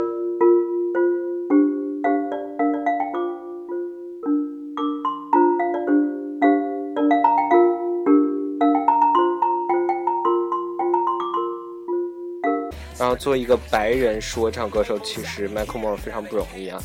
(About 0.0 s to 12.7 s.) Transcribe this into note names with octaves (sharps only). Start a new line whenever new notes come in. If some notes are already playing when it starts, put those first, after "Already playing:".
Already playing: F4 A#4 D5
F4 A#4
F4 C5
D4 G4 C5
D4 G4 C5 F5
D5
D4 A#4 F5
D5
F5
G5
F4 C5 D6
F4 C5
D4 A#4
D4 A#4 D6
C6
D4 F4 C5 A#5
F5
D5
D4 G4 C5
D4 G4 C5 F5
D4 A#4 D5
F5
A#5
G5
F4 A#4 F5
D4 G4 A#4
D4 A#4 F5
G5
A#5
A#5
F4 C5 C6
A#5
F4 C5 G5
G5
A#5
F4 A#4 C6
C6
F4 C5 G5
A#5
C6
D6
F4 A#4 C6
F4 C5
D4 G4 A#4 F5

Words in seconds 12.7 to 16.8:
然后作为一个白人说唱歌手，其实 Michael Moore 非常不容易啊。